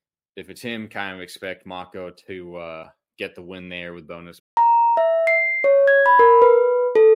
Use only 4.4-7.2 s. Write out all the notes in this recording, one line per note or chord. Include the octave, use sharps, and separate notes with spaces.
A#5
E5
C7
C#5
G#6
B5
A#4
B4
A4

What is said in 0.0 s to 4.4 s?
If it's him, kind of expect Mocco to uh, get the win there with bonus